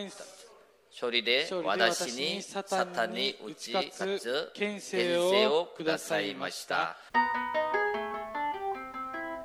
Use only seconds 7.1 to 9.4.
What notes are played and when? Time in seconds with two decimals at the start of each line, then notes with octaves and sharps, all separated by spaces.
7.14 B3 A#5
7.34 B3
7.54 D#4
7.74 G#4
7.94 A3
8.14 A3
8.34 D4
8.54 G4
8.75 C4
8.94 C4
9.14 E4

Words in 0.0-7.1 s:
勝ちつ権勝利で勝利で私私ににサタサタンにンに打ち打ち勝勝つつ権権勢勢ををくだくださいさいましましたた。